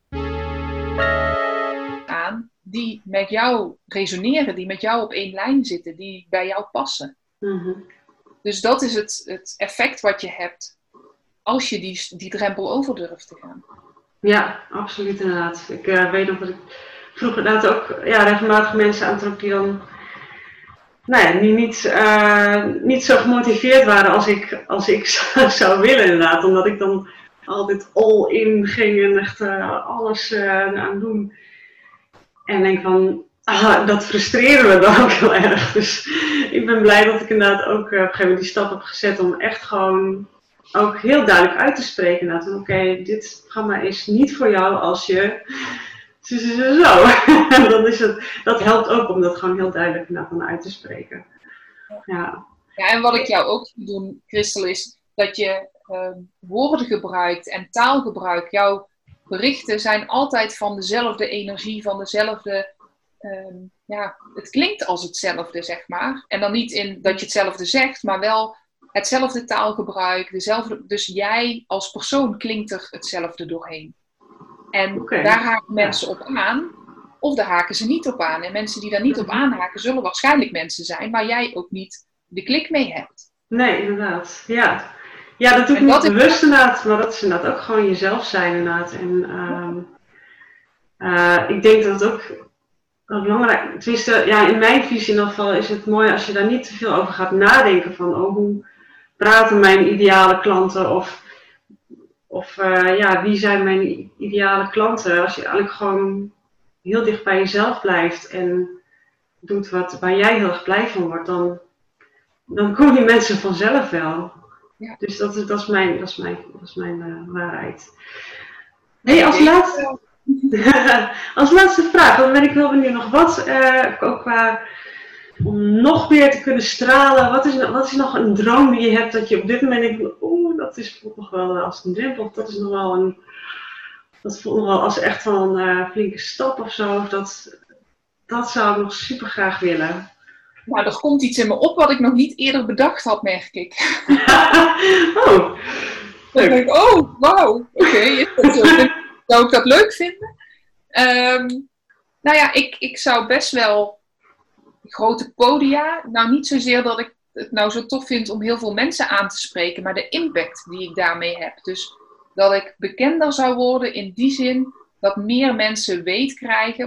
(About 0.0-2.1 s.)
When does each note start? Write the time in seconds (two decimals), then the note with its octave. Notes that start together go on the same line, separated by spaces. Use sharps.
0.12 D#2 C#4 G#4 A4
0.98 C#5 D#5 E5 F6 A#6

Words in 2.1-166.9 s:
aan die met jou resoneren, die met jou op één lijn zitten, die bij jou passen. Mhm. Dus dat is het, het effect wat je hebt als je die, die drempel over durft te gaan. Ja, absoluut inderdaad. Ik uh, weet nog dat ik vroeger inderdaad ook ja, regelmatig mensen aantrok die dan nou ja, die niet, uh, niet zo gemotiveerd waren als ik, als ik zou, zou willen inderdaad. Omdat ik dan altijd all in ging en echt uh, alles uh, aan doen. En denk van, ah, dat frustreerde me dan ook heel erg. Dus ik ben blij dat ik inderdaad ook uh, op een gegeven moment die stap heb gezet om echt gewoon ook heel duidelijk uit te spreken. Oké, okay, dit programma is niet voor jou als je zo. zo. dan is het, dat helpt ook om dat gewoon heel duidelijk naar uit te spreken. Ja. ja, en wat ik jou ook zie doen, Christel, is dat je uh, woorden gebruikt en taalgebruik. Jouw berichten zijn altijd van dezelfde energie, van dezelfde. Uh, ja, het klinkt als hetzelfde, zeg maar. En dan niet in dat je hetzelfde zegt, maar wel hetzelfde taalgebruik. Dezelfde, dus jij als persoon klinkt er hetzelfde doorheen. En daar haken mensen op aan, of daar haken ze niet op aan. En mensen die daar niet op aanhaken, zullen waarschijnlijk mensen zijn waar jij ook niet de klik mee hebt. Nee, inderdaad. Ja, ja dat doe ik niet bewust inderdaad, maar dat is inderdaad ook gewoon jezelf zijn inderdaad. En ehm, eh, ik denk dat het ook belangrijk, tenminste, ja, in mijn visie in ieder geval is het mooi als je daar niet te veel over gaat nadenken van, oh, hoe praten mijn ideale klanten of of uh, ja, wie zijn mijn ideale klanten? Als je eigenlijk gewoon heel dicht bij jezelf blijft en doet wat, waar jij heel erg blij van wordt, dan, dan komen die mensen vanzelf wel. Ja. Dus dat is, dat is mijn, dat is mijn, dat is mijn uh, waarheid. Nee, als laatste, als laatste vraag, dan ben ik wel benieuwd nog wat, uh, ook qua om nog meer te kunnen stralen. Wat is, wat is nog een droom die je hebt dat je op dit moment denkt, oeh, dat is nog wel als een drempel. Dat is nog wel een, dat voelt nog wel als echt wel een uh, flinke stap of zo. Dat, dat zou ik nog super graag willen. Nou, er komt iets in me op wat ik nog niet eerder bedacht had, merk ik. oh, leuk. Ik oh, wauw, oké. zou ik dat leuk vinden? Um, nou ja, ik, ik zou best wel grote podia, nou niet zozeer dat ik het nou zo tof vind om heel veel mensen aan te spreken, maar de impact die ik daarmee heb. Dus dat ik bekender zou worden in die zin dat meer mensen weet krijgen.